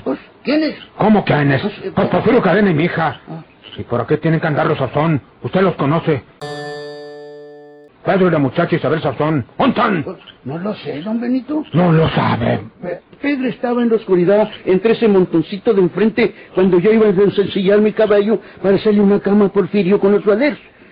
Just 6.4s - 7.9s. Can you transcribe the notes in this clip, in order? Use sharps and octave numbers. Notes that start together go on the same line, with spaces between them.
D3